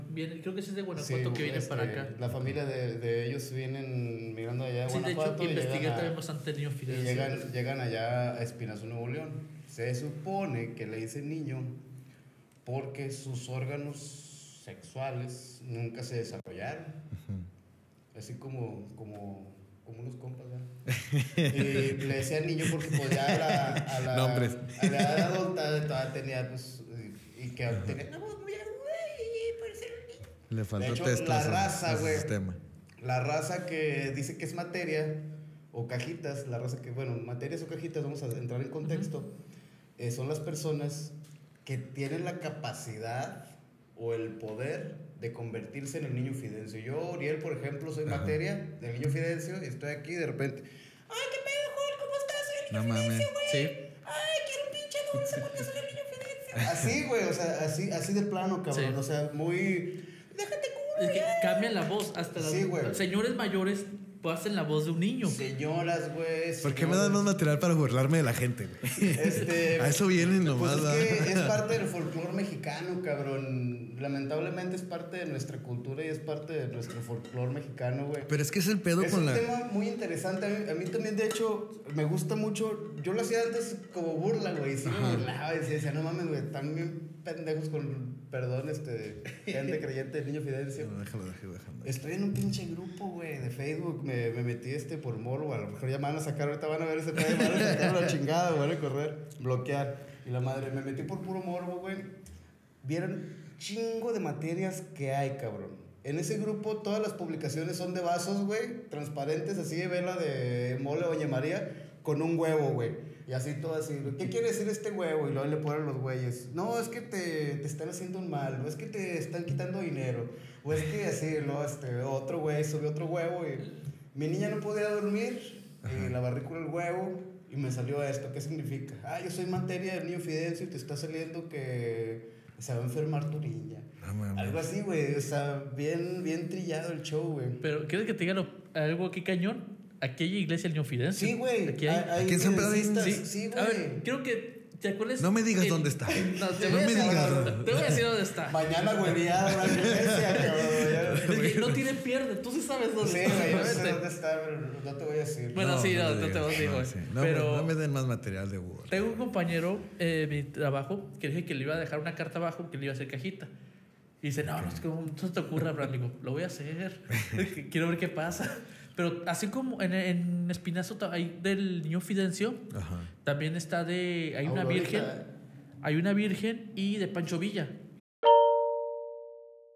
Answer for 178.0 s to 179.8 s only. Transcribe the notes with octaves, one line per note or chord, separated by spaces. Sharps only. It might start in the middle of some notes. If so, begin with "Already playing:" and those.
A#4 D5 A#5 G7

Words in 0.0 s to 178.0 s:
viene, creo que sí es de Guanajuato Sí, que viene este, para acá. La familia de, de ellos vienen migrando allá de Sí, de hecho, Guanajuato. y investigué también bastante niño y llegan, llegan allá a Espinazo, Nuevo León. Se supone que le dicen niño porque sus órganos sexuales nunca se desarrollaron. Así como, como, como unos compas, ¿verdad? Y le decían niño porque pues ya a la, a la, Nombres. a la edad adulta todavía tenía pues, y y que tenía una voz muy. Le faltó hecho, testas la raza, güey. sistema. La raza que dice que es materia o cajitas, la raza que, bueno, materias o cajitas, vamos a entrar en contexto, eh, son las personas que tienen la capacidad o el poder de convertirse en el niño Fidencio. Yo, Uriel, por ejemplo, soy materia del niño Fidencio y estoy aquí y de repente, ¡ay, qué pedo, Joel! ¿Cómo estás? Soy el niño No mames. Fidencio, güey. Sí. ¡Ay, quiero un pinche dulce porque soy el niño Fidencio! Así, güey, o sea, así, así de plano, cabrón. Sí. O sea, muy... ¡Déjate culo, Es que cambian la voz. Hasta las Sí, güey. señores mayores hacen la voz de un niño. Señoras, güey. ¿Por qué me dan más material para burlarme de la gente, güey? Este, A eso vienen nomás, Pues es que es parte del folclore mexicano, cabrón. Lamentablemente es parte de nuestra cultura y es parte de nuestro folclore mexicano, güey. Pero es que es el pedo Es con un la. tema muy interesante. A mí, a mí también, de hecho, me gusta mucho. Yo lo hacía antes como burla, güey. Sí me burlaba y decía, no mames, güey, están bien pendejos con, perdón, este, gente creyente del niño Fidencio. No, déjalo, déjalo, déjalo. Estoy en un pinche grupo, güey, de Facebook. Me, me metí este por morbo. A lo mejor ya me van a sacar, ahorita van a ver ese pedo, me van a sacar la chingada, me van a correr, bloquear. Y la madre, me metí por puro morbo, güey. Vieron chingo de materias que hay, cabrón. En ese grupo todas las publicaciones son de vasos, güey, transparentes, así de vela de mole Doña María, con un huevo, güey. Y así todo así, ¿qué quiere decir este huevo? Y luego le ponen los güeyes. No, es que te, te están haciendo un mal, o es que te están quitando dinero, o es que así, luego este, otro güey subió otro huevo y mi niña no podía dormir y la barrí con el huevo y me salió esto. ¿Qué significa? Ah, yo soy materia del niño Fidencio y te está saliendo que se va a enfermar tu niña. No. Algo así, güey. O sea, bien, bien trillado el show, güey. Pero, ¿quieres que te diga lo- algo aquí cañón? Aquí hay iglesia del niño Fidencio. Sí, güey. Aquí hay. Hay- hay Aquí en San Pedro. Sí, Sí, A ver, güey. quiero que te acuerdes. No me digas el- dónde está. No, te No voy a me decir- digas. Te voy a decir dónde está. Mañana hueveada la iglesia, cabrón. Es que no tiene pierde, tú sí sabes dónde Sí, está. no sé Vete. dónde está, pero no te voy a decir. Bueno, sí, no, te digas. voy a decir, sí. No, Pero- me, no me den más material de Google. Tengo un compañero eh, de mi trabajo que dije que le iba a dejar una carta abajo que le iba a hacer cajita. Y dice, no, no, es que no se te ocurra, Abraham. Digo, lo voy a hacer. Quiero ver qué pasa. Pero así como en, en Espinazo hay del niño Fidencio, Ajá. también está de... Hay una Aurorita. virgen. Hay una virgen y de Pancho Villa.